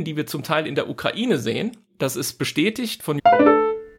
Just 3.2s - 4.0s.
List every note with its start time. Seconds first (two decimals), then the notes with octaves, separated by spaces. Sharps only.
3.25 F5
3.32 B4
3.39 D4
3.46 A4